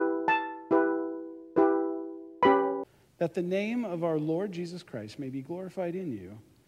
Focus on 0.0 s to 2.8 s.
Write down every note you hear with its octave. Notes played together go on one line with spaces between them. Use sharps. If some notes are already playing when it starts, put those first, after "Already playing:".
Already playing: E4 G4 B4
A5
E4 G4 B4
E4 G4 B4
C#4 G4 B4 B5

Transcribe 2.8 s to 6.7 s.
that the name of our Lord Jesus Christ may be glorified in you